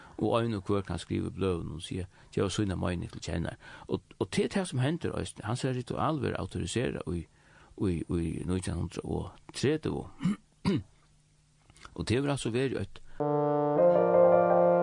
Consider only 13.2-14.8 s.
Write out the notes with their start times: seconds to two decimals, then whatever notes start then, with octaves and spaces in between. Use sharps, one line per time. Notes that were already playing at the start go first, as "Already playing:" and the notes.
Already playing: D3 A#4
13.78 F3 C5 D#5
13.95 A#4 D5
14.14 C5 D#5
14.24 G5
14.32 D5 F5
14.50 D#5 G5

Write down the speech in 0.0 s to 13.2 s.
og øyne og kvar kan skrive bløven og sier, det var sånne mening til kjenner. Og, og til det som hender, han ser ritual ved autorisere i, i, i 1930. og det var altså vært et,